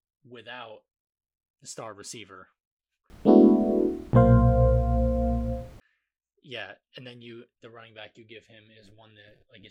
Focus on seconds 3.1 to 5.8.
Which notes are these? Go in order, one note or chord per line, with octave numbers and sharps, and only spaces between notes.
G#3 A3 B3 D4 E4 F#4
B1 A#2 A#3 C5 F5